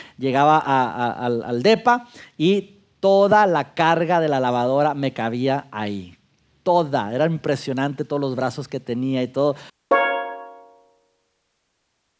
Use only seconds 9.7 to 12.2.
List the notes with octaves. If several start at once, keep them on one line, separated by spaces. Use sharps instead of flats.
A#4 C#5 F5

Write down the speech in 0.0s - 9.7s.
llegaba al, al DEPA y toda la carga de la lavadora me cabía ahí. Toda, era impresionante todos los brazos que tenía y todo,